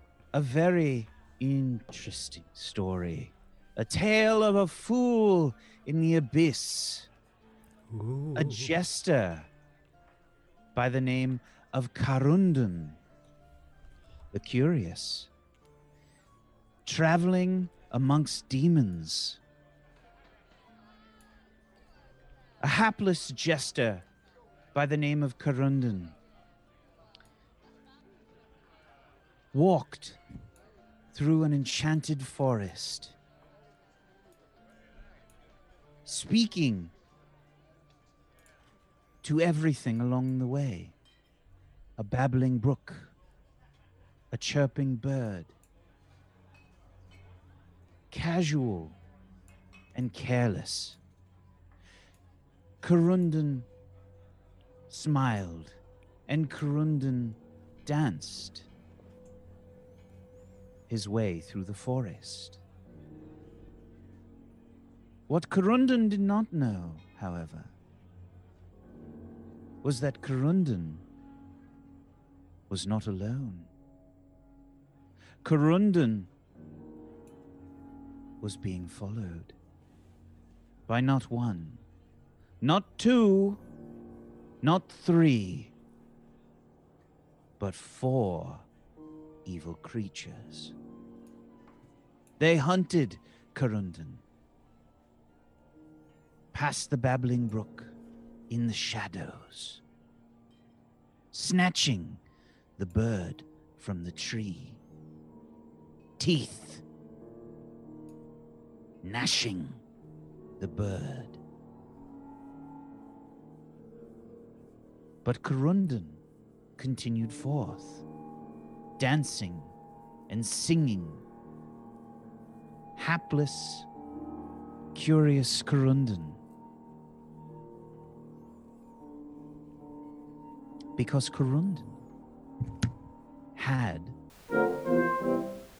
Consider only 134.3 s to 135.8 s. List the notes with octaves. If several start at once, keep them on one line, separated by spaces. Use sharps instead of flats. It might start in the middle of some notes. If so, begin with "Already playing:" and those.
D2 D3 F3 C4 A#4
E2 C3 F3 A#3 C5
E2 C3 E3 G3 C4